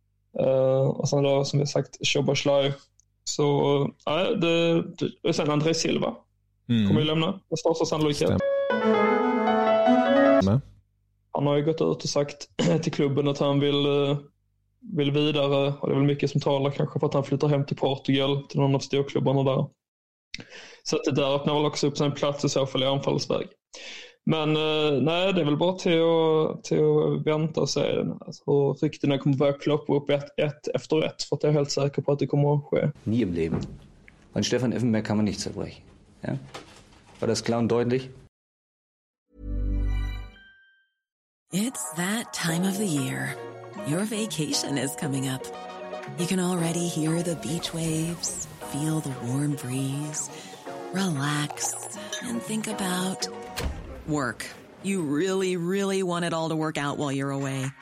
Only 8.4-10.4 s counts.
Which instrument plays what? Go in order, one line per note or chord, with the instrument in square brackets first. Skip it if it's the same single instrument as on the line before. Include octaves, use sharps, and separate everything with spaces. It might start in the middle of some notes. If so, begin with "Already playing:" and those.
Already playing: [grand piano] C#5
[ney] A3 [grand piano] B4
[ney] A3 [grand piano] A4
[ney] G#3 [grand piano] G#4
[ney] B3 [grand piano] A4
[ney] B3
A3
[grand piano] F#5
E5
[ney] B3 [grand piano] F#5
[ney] B3
[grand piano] C#5
[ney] C#4 [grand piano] D#5
[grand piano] E5